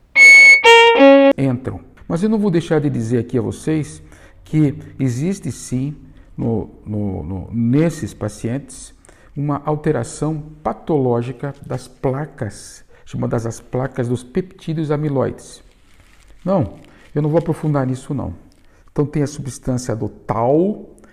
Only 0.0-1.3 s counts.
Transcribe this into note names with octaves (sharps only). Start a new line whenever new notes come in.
C#7
A#4
C#4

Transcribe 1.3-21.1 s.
entram. Mas eu não vou deixar de dizer aqui a vocês que existe sim no, no, no, nesses pacientes uma alteração patológica das placas, chamadas as placas dos peptídeos amiloides. Não, eu não vou aprofundar nisso não. Então tem a substância do tal,